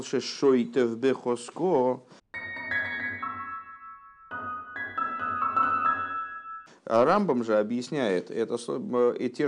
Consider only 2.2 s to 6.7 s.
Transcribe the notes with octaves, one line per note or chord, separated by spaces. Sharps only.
A#6 C#7
A#6 C#7
G#6 B6
A#6 C#7
G#6 B6
C#6 E6
D#6 F#6
G#6 B6
E6 G#6
D#6 F#6
C#6 E6
E6
D#6 F#6
E6 G#6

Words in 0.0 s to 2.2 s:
шойтев бехоско.